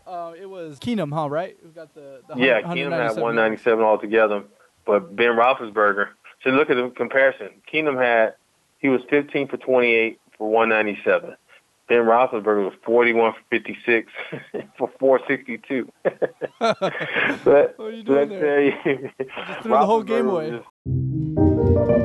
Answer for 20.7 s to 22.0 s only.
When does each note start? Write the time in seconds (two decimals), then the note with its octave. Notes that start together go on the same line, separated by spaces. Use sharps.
20.86 C2
21.11 D#3
21.37 A#1 D#4 G4
21.57 G4 A#4
21.63 A#1
21.76 A#4 D5
21.89 A#2 D5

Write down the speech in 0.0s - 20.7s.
Uh, it was Keenum, huh? Right? We got the, the yeah. Keenum had 197 altogether, but Ben Roethlisberger. So look at the comparison. Keenum had he was 15 for 28 for 197. Ben Roethlisberger was 41 for 56 for 462. what are you doing there? You, just threw the whole game away.